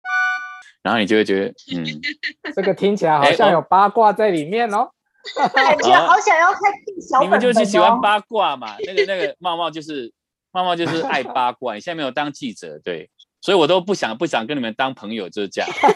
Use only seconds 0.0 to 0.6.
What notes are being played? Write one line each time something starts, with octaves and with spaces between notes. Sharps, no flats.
F#5 D6 F#6